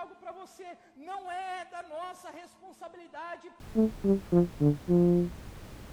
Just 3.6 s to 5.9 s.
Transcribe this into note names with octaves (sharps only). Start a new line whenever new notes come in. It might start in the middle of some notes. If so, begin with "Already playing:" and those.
A3
G3
F3
D3
F3